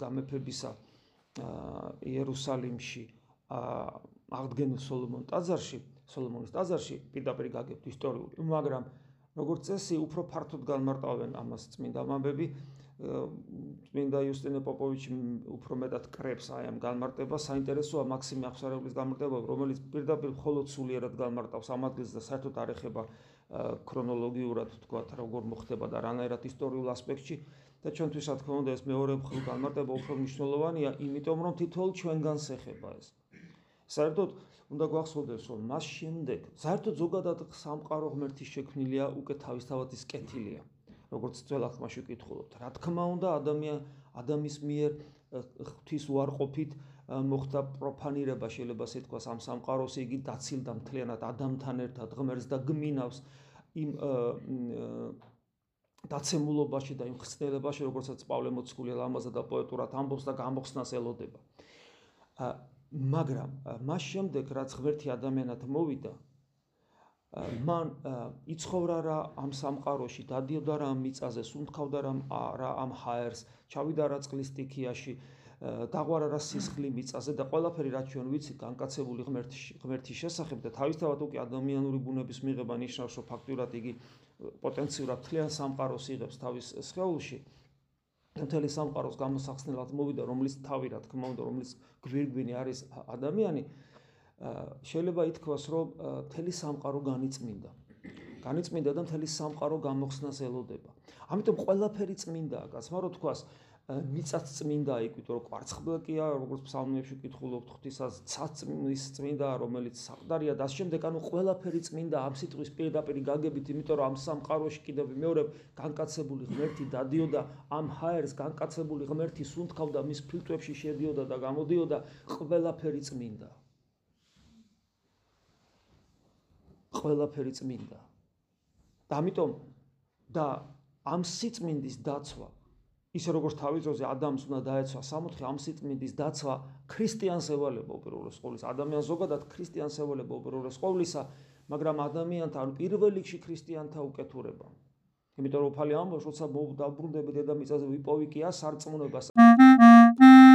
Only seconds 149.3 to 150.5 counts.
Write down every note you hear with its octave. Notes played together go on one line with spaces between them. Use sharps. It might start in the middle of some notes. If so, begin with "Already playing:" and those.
A#3
C4
A#3
C4